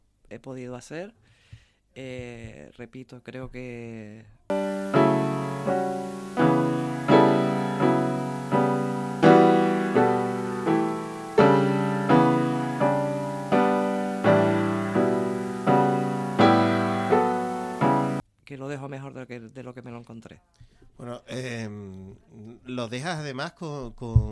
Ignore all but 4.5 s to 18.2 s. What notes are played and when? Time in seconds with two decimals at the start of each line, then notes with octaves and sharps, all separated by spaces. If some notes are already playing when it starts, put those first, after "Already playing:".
Already playing: G3 D4
4.94 C#3 F#3 A3 E4
5.66 G3 C#4 F#4
6.37 C#3 E3 B3
7.08 C#3 G3 B3 E4 A4
7.80 C#3 F#3 B3 E4
8.52 C#3 G3 B3
9.23 E3 G3 B3 F#4
9.95 B2 G3 B3 F#4 A4
10.66 E3 A3 E4 G4
11.38 C#3 G3 D4 A4
12.09 C#3 E3 B3
12.80 C#3 G3 D4 G4
13.52 G3 B3 D4
14.24 A2 E3 G3 D4
14.95 B2 G3 B3 E4
15.67 C#3 G3 B3 F#4
16.39 A2 G3 B3 E4 G4
17.10 F#3 B3 F#4 A4
17.81 C#3 G3 B3 E4 G4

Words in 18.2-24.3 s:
que, lo dejo mejor de que, de lo que me lo encontré. Bueno, eh, lo dejas además con,